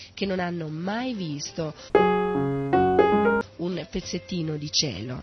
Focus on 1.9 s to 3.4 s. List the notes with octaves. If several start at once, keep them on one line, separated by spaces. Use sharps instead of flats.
F#3 G#4
C#3
F#2 F#4
G#4
G#3
A#4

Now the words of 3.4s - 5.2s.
un pezzettino di cielo.